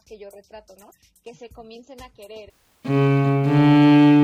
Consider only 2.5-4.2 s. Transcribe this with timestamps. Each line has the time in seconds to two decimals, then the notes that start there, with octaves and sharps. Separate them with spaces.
2.86 C#3
3.47 D3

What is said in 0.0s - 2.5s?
que yo retrato, ¿no? Que se comiencen a querer.